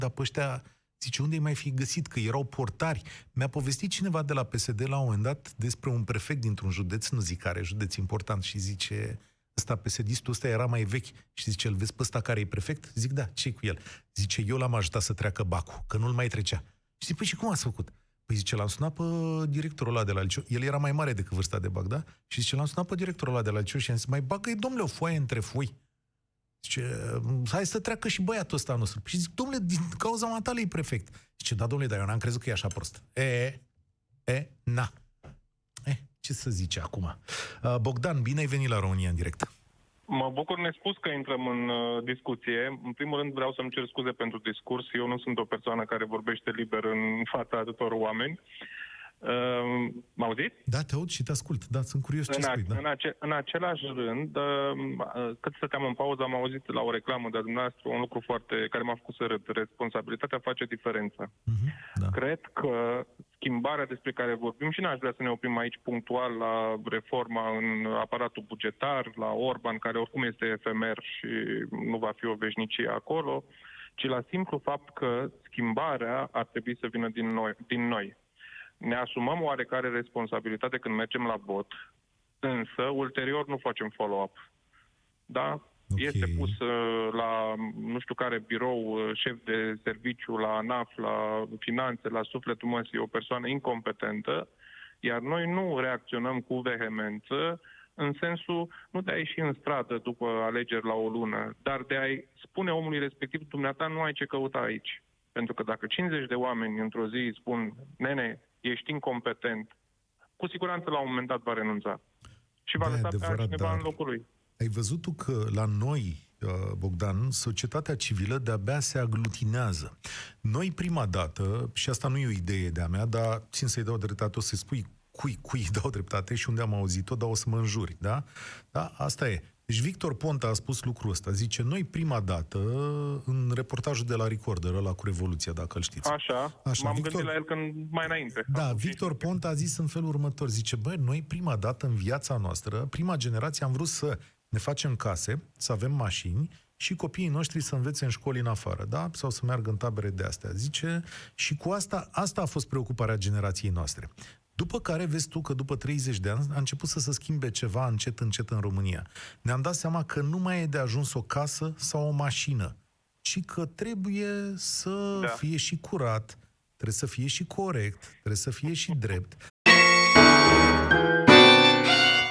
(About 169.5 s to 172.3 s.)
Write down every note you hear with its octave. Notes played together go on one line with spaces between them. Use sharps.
F3 A#3 C#6 A#6 B6 E7
E2 D3 E5
D#1 D#2
E3 F4 G#4 G6
A#2 D3 B3 C4 D4 F#4 G5 A5
F5 F#5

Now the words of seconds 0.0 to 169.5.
dar pe ăștia Zice, unde mai fi găsit? Că erau portari. Mi-a povestit cineva de la PSD la un moment dat despre un prefect dintr-un județ, nu zic care, județ important, și zice, ăsta PSD-istul ăsta era mai vechi și zice, îl vezi pe ăsta care e prefect? Zic, da, ce cu el? Zice, eu l-am ajutat să treacă bacul, că nu-l mai trecea. Și zic, păi și cum ați făcut? Păi zice, l-am sunat pe directorul ăla de la liceu. El era mai mare decât vârsta de bac, da? Și zice, l-am sunat pe directorul ăla de la liceu și am zis, mai bagă-i, domnule, o foaie între foi. Zice, hai să treacă și băiatul ăsta nostru. Și zic, domnule, din cauza matale e prefect. Zice, da, domnule, dar eu n-am crezut că e așa prost. E, e, na. E, ce să zice acum? Uh, Bogdan, bine ai venit la România în direct. Mă bucur nespus că intrăm în uh, discuție. În primul rând vreau să-mi cer scuze pentru discurs. Eu nu sunt o persoană care vorbește liber în fața atâtor oameni. Uh, mă auziți? Da, te aud și te ascult. Da, sunt curios ce în, spui. Da. în, ace- în același rând, uh, uh, cât stăteam în pauză, am auzit la o reclamă de-a dumneavoastră un lucru foarte care m-a făcut să râd. Responsabilitatea face diferența. Mhm, da. Cred că schimbarea despre care vorbim și n-aș vrea să ne oprim aici punctual la reforma în aparatul bugetar, la Orban, care oricum este efemer și nu va fi o veșnicie acolo, ci la simplu fapt că schimbarea ar trebui să vină din noi. Din noi. Ne asumăm oarecare responsabilitate când mergem la vot, însă ulterior nu facem follow-up. Da? Ok. Este pus uh, la nu știu care birou, uh, șef de serviciu, la ANAF, la finanțe, la sufletul măsii, o persoană incompetentă, iar noi nu reacționăm cu vehemență în sensul nu de a ieși în stradă după alegeri la o lună, dar de a-i spune omului respectiv, dumneata nu ai ce căuta aici. Pentru că dacă 50 de oameni într-o zi îi spun, nene, ești incompetent, cu siguranță la un moment dat va renunța. Și va Da, e lăsa pe adevărat, altcineva dar- în locul lui. Ai văzut tu că la noi, uh, Bogdan, societatea civilă de-abia se aglutinează. Noi prima dată, și asta nu e o idee de-a mea, dar țin să-i dau dreptate, o să spui cui, cui îi dau dreptate și unde am auzit-o, dar o să mă înjuri, da? Da, asta e. Deci Victor Ponta a spus lucrul ăsta. Zice, noi prima dată, în reportajul de la Recorder, ăla cu Revoluția, dacă îl știți. Așa, Așa, m-am Victor- gândit la el când mai înainte. Da, Acum Victor Ponta a zis în felul următor. Zice, băi, noi prima dată în viața noastră, prima generație am vrut să ne facem case, să avem mașini și copiii noștri să învețe în școli în afară, da? Sau să meargă în tabere de astea. Zice, și cu asta, asta a fost preocuparea generației noastre. După care vezi tu că după 30 de ani a început să se schimbe ceva încet, încet în România. Ne-am dat seama că nu mai e de ajuns o casă sau o mașină, ci că trebuie să Da. fie și curat, trebuie să fie și corect, trebuie să fie și drept.